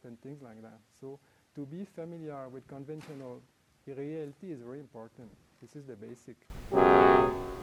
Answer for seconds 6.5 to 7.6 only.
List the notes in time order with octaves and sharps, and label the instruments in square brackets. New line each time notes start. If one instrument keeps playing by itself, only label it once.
[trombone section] C#2 F#2 B2 F#3 G4 G#4